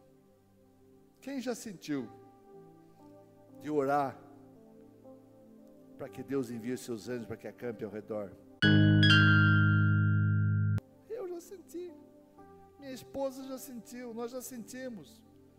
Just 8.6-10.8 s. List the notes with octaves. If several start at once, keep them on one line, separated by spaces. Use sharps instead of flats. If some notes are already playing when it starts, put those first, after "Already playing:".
G#2 D#3 G#3 F#6 G#6
G#6
F6 G6